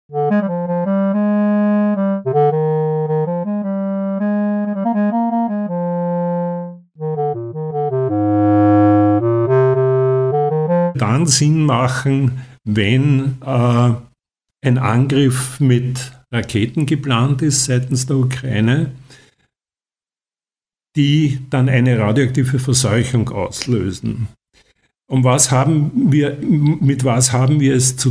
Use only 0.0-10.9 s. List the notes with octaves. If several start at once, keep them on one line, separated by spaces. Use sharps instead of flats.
D3
G#3
G3
F3
F3
G3
G#3
G3
C3
D3
D#3
D#3
F3
G#3
G3
G#3
G#3
G3
A#3
G#3
A#3
A#3
G#3
F3
D#3
D3
A#2
D#3
D3
C3
G#2
A#2
C3
C3
D3
D#3
F3